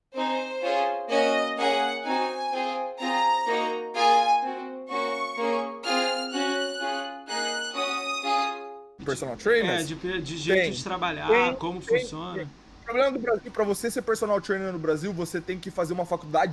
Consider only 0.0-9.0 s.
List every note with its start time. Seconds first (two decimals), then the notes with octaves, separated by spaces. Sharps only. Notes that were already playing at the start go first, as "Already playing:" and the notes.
0.15 C4 D#4 G#4 C5
0.62 C#4 F4 G#4
1.09 A#3 C#4 F#4 D#5
1.56 A#3 C#4 G#4 F#5
2.04 C4 D#4 F#4 G#5
2.52 C4 F4 G#4
2.99 C4 F4 G#4 A#5
3.47 A#3 D#4 F#4
3.95 A#3 F4 G#4 G#5
4.42 C4 F#4
4.90 A#3 C#4 F#4 C#6
5.37 A#3 C#4 G#4
5.85 C4 F4 G#4 F6
6.32 C#4 F#4 F#6
6.80 C#4 F4 G#4
7.27 A#3 D#4 G#4 F#6
7.74 C#4 F#4 D#6
8.22 C#4 F4 G#4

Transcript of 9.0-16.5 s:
personal trainers? É, de, de jeito Tem, de trabalhar, tem, como tem, funciona. O problema do Brasil, para você ser personal trainer no Brasil, você tem que fazer uma faculdade